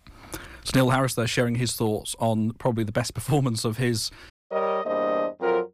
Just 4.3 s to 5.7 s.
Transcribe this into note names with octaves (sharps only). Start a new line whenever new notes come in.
G3 A#4 C#5 D#5
E2 G2 A#3 D4 C5 D#5
F2 F#3 C4 F4 A#4